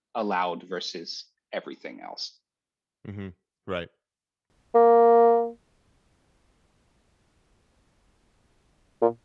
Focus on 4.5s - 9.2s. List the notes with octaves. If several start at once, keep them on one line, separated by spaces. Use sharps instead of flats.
A#3
A#2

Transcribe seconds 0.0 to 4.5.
allowed versus everything else. Mm-hmm. Right.